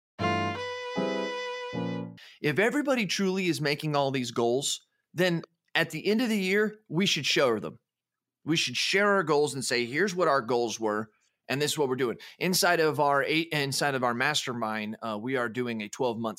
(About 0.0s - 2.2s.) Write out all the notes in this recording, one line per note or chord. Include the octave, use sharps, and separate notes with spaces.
G2 E3 A3 F4
B4
G3 C4 E4 G#4
A#2 F3 A#3 C#4